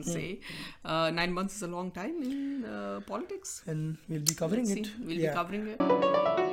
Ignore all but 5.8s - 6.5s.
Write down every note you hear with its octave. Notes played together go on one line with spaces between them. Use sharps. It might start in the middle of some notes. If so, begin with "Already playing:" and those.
Already playing: F#3 C#4 D4 E4 D5
B4
C#5
D5
E5
F#4